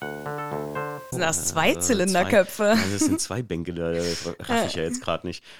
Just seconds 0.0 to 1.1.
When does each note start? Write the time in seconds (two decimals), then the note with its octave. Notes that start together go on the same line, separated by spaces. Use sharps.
0.02 D2 F#5
0.26 D3
0.38 A4
0.52 D2
0.75 D3 C5